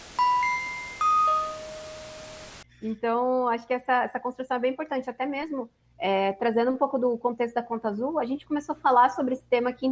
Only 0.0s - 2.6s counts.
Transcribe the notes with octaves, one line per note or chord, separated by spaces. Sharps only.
B5
C7
D#6
D#5